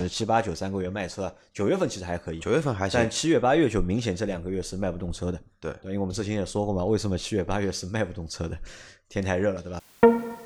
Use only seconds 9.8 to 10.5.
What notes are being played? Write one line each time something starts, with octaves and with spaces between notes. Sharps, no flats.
A#3 A#4